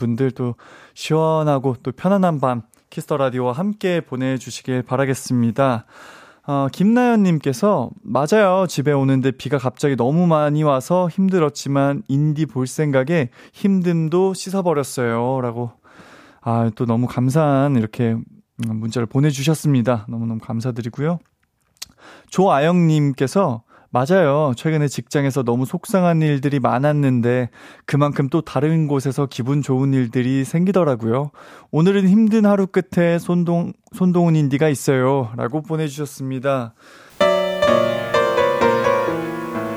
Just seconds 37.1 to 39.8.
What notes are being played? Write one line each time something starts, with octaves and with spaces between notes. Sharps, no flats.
F#3 D5 E5
D5
A#2 C#5 D#5
A#3 C5 D5
B4 C#5
A#2 A#4 C5
B4 C#5
E3
A2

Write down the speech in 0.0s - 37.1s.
분들 또 시원하고 또 편안한 밤 Kiss the Radio와 함께 보내주시길 바라겠습니다. 어, 김나연님께서, 맞아요. 집에 오는데 비가 갑자기 너무 많이 와서 힘들었지만, 운디 볼 생각에 힘듦도 씻어버렸어요. 라고, 아, 또 너무 감사한 이렇게 문자를 보내주셨습니다. 너무너무 감사드리고요. 조아영님께서, 맞아요. 최근에 직장에서 너무 속상한 일들이 많았는데 그만큼 또 다른 곳에서 기분 좋은 일들이 생기더라고요. 오늘은 힘든 하루 끝에 손동, 손동훈 인디가 있어요. 라고 보내 주셨습니다.